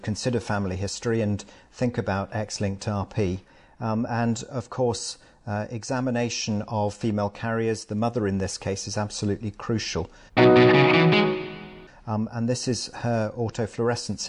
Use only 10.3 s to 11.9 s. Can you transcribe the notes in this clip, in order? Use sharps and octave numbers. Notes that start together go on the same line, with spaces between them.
B2 F#3 B3 D#4 F#4
B2
C#3
E3
G#3